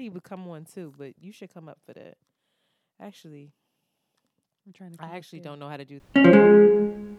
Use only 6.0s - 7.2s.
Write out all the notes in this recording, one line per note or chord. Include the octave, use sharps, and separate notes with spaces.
C#4
F3
G#3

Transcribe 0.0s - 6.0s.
he would come on too, but you should come up for that. Actually, I'm trying to. I actually don't know how to do